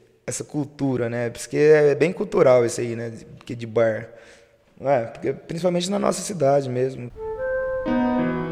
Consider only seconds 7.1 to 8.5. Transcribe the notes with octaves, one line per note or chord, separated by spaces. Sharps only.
A4
C5
B3 D#4
E3 F#4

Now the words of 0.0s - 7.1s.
essa cultura, né? Porque é bem cultural isso aí, né? Que de bar. É, porque, principalmente na nossa cidade mesmo.